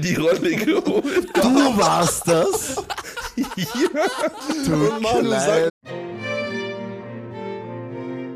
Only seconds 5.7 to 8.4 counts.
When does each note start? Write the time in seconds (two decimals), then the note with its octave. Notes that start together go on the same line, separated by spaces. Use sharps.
5.86 C3 F3 A#3 D#5
6.15 A2 A3 C4 D5
6.45 A#2 G3 A#3
6.73 A#2 G3 A#3
7.03 A#2 A3 C4
7.32 A#2 G3 A#3 A4
7.61 A#2 F3 C4
7.90 C3 F3 C4 A#4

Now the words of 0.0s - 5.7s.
die Rolle geholt. Du warst das? Ja. Du Und Manu sagt